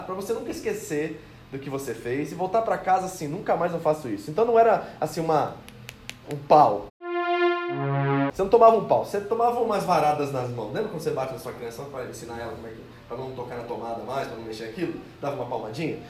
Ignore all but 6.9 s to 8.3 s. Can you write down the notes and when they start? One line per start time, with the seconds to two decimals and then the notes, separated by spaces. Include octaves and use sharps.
7.00 F4
7.68 C#3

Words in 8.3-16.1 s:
Você não tomava um pau, você tomava umas varadas nas mãos. Lembra quando você bate na sua criança para ensinar ela como é que para não tocar na tomada mais, para não mexer aquilo? Dava uma palmadinha.